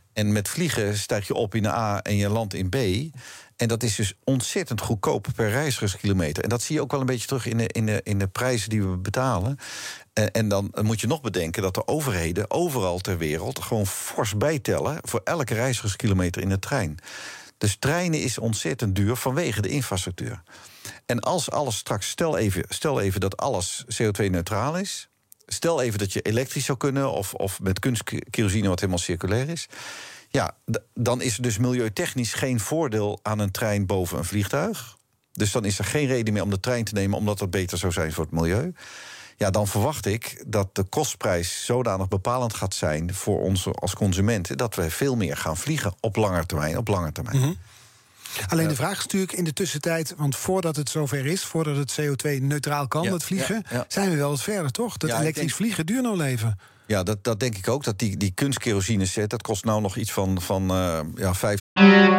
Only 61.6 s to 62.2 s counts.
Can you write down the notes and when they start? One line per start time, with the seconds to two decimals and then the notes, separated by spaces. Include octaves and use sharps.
61.77 F#3 G3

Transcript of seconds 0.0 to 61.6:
En met vliegen stijg je op in de A en je landt in B. En dat is dus ontzettend goedkoop per reizigerskilometer. En dat zie je ook wel een beetje terug in de, in de, in de prijzen die we betalen. En, en dan moet je nog bedenken dat de overheden overal ter wereld gewoon fors bijtellen voor elke reizigerskilometer in de trein. Dus treinen is ontzettend duur vanwege de infrastructuur. En als alles straks, stel even, stel even dat alles CO2-neutraal is. Stel even dat je elektrisch zou kunnen of, of met kunstkerosine wat helemaal circulair is. Ja, dan is er dus milieutechnisch geen voordeel aan een trein boven een vliegtuig. Dus dan is er geen reden meer om de trein te nemen, omdat dat beter zou zijn voor het milieu. Ja, dan verwacht ik dat de kostprijs zodanig bepalend gaat zijn voor ons als consumenten dat we veel meer gaan vliegen op lange termijn. Op lange termijn. Mhm. Alleen de vraag is natuurlijk in de tussentijd, want voordat het zover is, voordat het CO2-neutraal kan, dat vliegen, zijn we wel wat verder, toch? Dat elektrisch vliegen duurt nog leven. Ja, dat, dat denk ik ook. Dat die, die kunstkerosine set, dat kost nou nog iets van, van uh, ja, 5